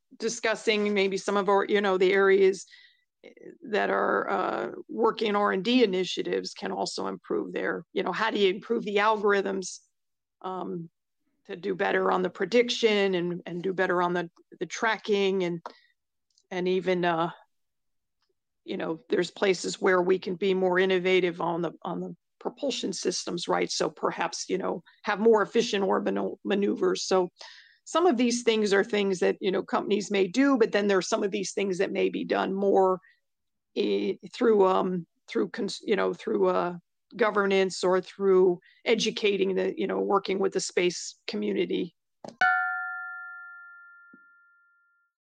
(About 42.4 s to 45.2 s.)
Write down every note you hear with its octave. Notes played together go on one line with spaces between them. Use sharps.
F#5 F6 A6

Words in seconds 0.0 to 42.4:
discussing maybe some of our, you know, the areas that are uh, working r&d initiatives can also improve their you know how do you improve the algorithms um, to do better on the prediction and, and do better on the, the tracking and and even uh, you know there's places where we can be more innovative on the on the propulsion systems right? So perhaps you know have more efficient orbital maneuvers. So some of these things are things that you know companies may do but then there are some of these things that may be done more through um, through cons- you know through uh, governance or through educating the you know working with the space community